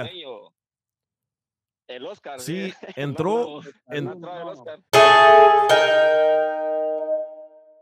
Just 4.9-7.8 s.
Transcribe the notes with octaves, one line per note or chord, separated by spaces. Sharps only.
A3 G#4 A4
D#4 A#4 G5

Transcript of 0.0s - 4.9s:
hondureño. El Oscar. Sí, ¿sí? entró, El en- Oscar.